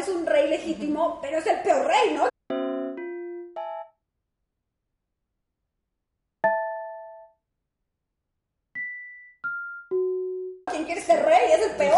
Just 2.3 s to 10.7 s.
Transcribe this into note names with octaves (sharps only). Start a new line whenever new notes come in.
B3 C#4 F#4 C5 E5
F4
E5 G#5 A5
E5 A5 A6
B6
F6
F#4